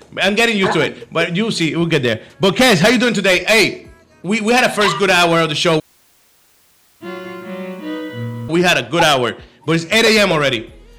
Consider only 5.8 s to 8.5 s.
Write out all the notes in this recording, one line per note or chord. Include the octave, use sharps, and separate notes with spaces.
F#3 F4
F#3 G3
D#4 B4
A#2